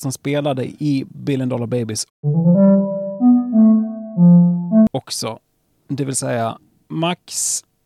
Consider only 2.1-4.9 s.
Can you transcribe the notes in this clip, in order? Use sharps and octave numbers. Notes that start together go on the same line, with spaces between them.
D3
E3
F3
G3
B3
A3
F3
A3